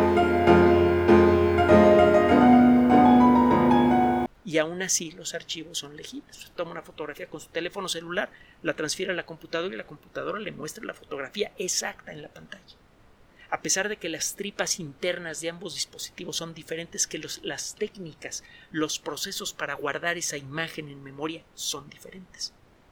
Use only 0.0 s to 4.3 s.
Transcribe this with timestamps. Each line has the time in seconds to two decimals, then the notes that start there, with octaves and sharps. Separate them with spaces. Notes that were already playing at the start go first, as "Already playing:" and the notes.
Already playing: F2 F3 G#3 D#5
0.17 F5
0.47 F2 F3 G#3 F5
1.08 F2 F3 G#3
1.58 F5
1.69 F2 F3 G#3 D#5
1.84 D#5
1.99 F5
2.14 D#5
2.29 D2 D3 F3 B3 F5
2.41 F#5
2.53 F5
2.90 D2 D3 F3 B3 F#5
3.05 G#5
3.20 B5
3.35 A#5
3.50 D2 D3 F3 B3 A#5
3.71 G#5
3.91 F#5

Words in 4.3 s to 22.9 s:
y aún así los archivos son legibles. Toma una fotografía con su teléfono celular, la transfiere a la computadora y la computadora le muestra la fotografía exacta en la pantalla. A pesar de que las tripas internas de ambos dispositivos son diferentes, que las técnicas, los procesos para guardar esa imagen en memoria son diferentes.